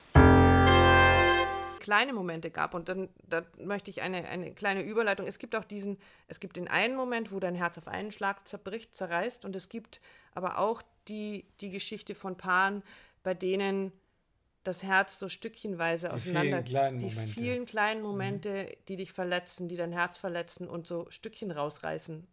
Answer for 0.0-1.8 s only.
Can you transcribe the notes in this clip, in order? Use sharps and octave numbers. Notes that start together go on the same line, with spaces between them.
F1 G4
F4 C5